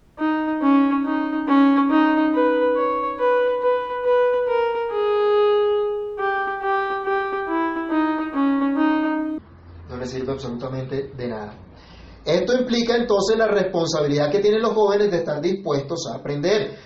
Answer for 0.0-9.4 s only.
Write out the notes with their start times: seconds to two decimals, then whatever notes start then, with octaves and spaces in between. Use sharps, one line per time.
0.19 D#4
0.62 C#4
1.05 D#4
1.48 C#4
1.90 D#4
2.34 B4
2.76 C#5
3.19 B4
3.62 B4
4.05 B4
4.47 A#4
4.90 G#4
6.19 G4
6.62 G4
7.05 G4
7.48 E4
7.90 D#4
8.33 C#4
8.76 D#4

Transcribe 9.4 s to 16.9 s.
No les sirve absolutamente de nada. Esto implica entonces la responsabilidad que tienen los jóvenes de estar dispuestos a aprender.